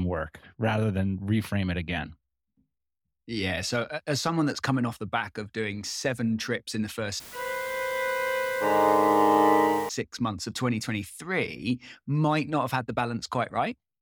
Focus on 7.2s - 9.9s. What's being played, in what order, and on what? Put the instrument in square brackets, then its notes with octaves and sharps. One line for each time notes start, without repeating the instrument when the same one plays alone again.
[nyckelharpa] B4 C5
[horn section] G#2 D3 D#3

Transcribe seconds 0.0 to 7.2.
work rather than reframe it again. Yeah. So, as someone that's coming off the back of doing seven trips in the first